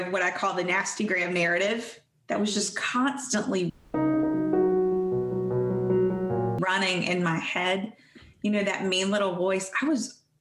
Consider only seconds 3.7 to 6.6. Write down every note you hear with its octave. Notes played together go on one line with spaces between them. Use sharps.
C#3 D#4
C#3
D#4
F#3
F#3 F#4
F#3
F#3
B2
F#3
B2
F#3
F#3
F#3
A#2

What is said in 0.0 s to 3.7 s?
of what I call the nasty gram narrative that was just constantly